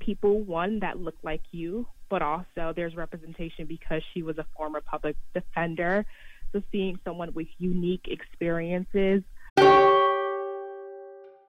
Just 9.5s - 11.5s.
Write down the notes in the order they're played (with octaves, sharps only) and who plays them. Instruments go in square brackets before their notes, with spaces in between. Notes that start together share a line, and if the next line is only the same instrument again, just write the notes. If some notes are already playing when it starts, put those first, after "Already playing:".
[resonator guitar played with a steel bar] G4 C#5